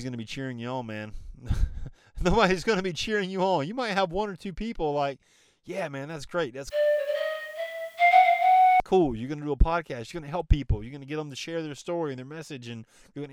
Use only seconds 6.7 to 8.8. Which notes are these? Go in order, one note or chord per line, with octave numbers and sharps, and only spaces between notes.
D5
C#5
D5
D#5
E5
F5
F#5
F5
F#5